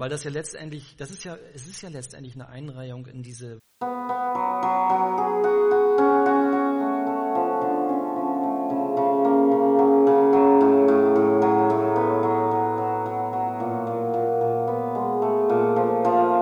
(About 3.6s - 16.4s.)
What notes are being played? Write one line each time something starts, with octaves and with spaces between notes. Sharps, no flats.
B3
B3
F#3
F#3
F#3
G#4
F#4
F#4
C#4
F#4
F#4
A3
A3
F3
D3
C#4
F3
A3
C#3
C#3
A#3
C#3
F#3
C#3
F#3
A2
A2
A2
F#3
A2
B3
F#3
F#3
F#3
F#3
F#3
A#2
A#2
A#2
A#2
B3
G#3
A3
A#2
F3
F3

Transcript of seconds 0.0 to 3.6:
Weil das ja letztendlich, das ist ja, es ist ja letztendlich eine Einreihung in diese,